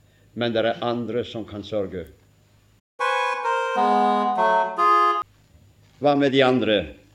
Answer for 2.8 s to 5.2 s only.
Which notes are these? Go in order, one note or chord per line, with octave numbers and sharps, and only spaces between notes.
B4 C5 G#5 C#6
A#4 C5
G#3 B3
F#3 A3
F4 G#4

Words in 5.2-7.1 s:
Hva med de andre?